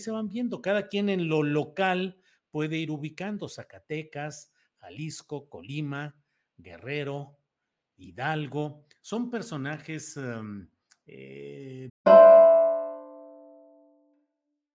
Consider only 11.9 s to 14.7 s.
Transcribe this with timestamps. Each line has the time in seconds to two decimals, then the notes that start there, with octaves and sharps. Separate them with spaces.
12.06 D4 C5 E5 B5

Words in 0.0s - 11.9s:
se van viendo, cada quien en lo local puede ir ubicando Zacatecas, Jalisco, Colima, Guerrero, Hidalgo. Son personajes em, eh,